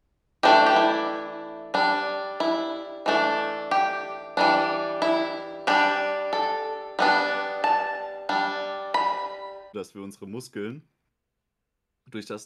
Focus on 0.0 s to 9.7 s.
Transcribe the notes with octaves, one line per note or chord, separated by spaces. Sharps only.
E3 A3 D4 G4
G4
E4
G3 D4
E4
E3 A3 D4
G4
E3 G3 D4
E4
G3 D4 G4
A4
G3 B3 D4
A5
G3 D4
B5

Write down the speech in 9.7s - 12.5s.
dass wir unsere Muskeln durch das